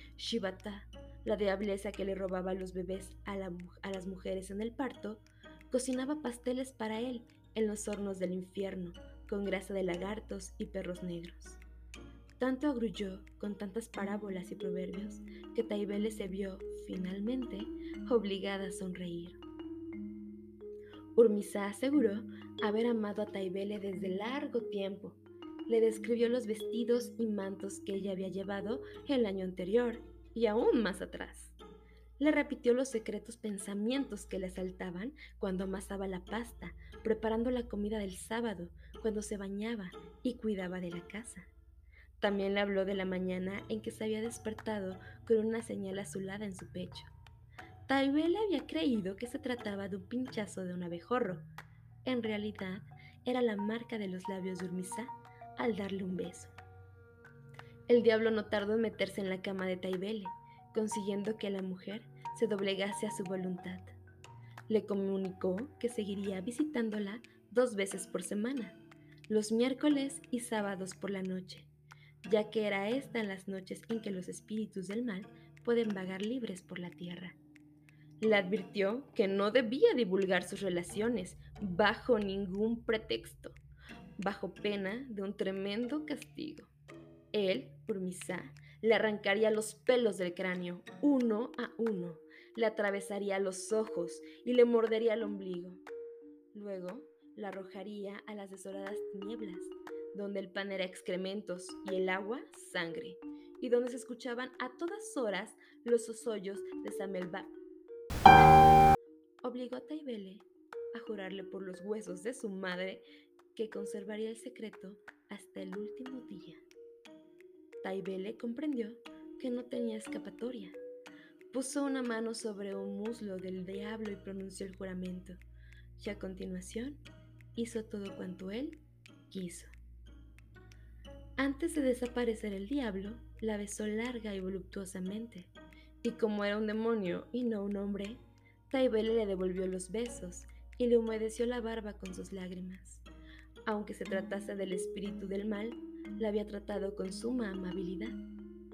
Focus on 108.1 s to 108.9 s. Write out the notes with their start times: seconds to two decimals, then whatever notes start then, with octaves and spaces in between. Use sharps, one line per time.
108.26 D#2 G5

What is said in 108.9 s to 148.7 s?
Obligó a Taibele a jurarle por los huesos de su madre que conservaría el secreto hasta el último día. Taibele comprendió que no tenía escapatoria. Puso una mano sobre un muslo del diablo y pronunció el juramento, y a continuación hizo todo cuanto él quiso. Antes de desaparecer el diablo, la besó larga y voluptuosamente, y como era un demonio y no un hombre, Taibele le devolvió los besos y le humedeció la barba con sus lágrimas. Aunque se tratase del espíritu del mal, la había tratado con suma amabilidad.